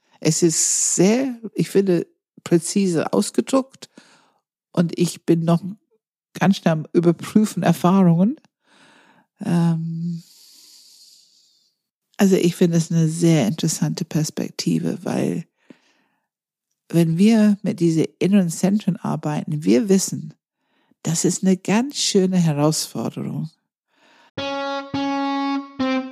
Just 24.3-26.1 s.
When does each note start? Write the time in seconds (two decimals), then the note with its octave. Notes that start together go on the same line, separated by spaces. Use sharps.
24.38 C#4
24.94 C#4
25.80 C4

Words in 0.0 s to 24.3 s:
Es ist sehr, ich finde, präzise ausgedruckt und ich bin noch ganz schnell am Überprüfen Erfahrungen. Ähm also ich finde es eine sehr interessante Perspektive, weil wenn wir mit diesen inneren Zentren arbeiten, wir wissen, das ist eine ganz schöne Herausforderung,